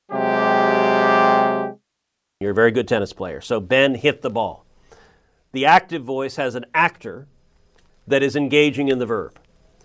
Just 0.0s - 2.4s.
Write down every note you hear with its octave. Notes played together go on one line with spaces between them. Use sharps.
C3 F#3 G#3 G4